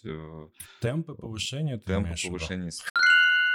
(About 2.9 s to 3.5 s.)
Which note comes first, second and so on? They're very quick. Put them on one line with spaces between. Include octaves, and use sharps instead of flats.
F6 F#6 C7 F#7 F7